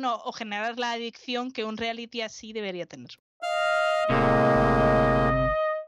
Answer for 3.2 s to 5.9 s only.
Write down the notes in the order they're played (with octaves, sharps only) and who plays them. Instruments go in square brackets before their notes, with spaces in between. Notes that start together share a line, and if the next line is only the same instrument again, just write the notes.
[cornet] D#5 [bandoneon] F5 F6
[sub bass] D1 [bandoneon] A2 G#3 A#3 [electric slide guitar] C3
[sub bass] G1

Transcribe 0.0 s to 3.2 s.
o, o generar la adicción que un reality así debería tener.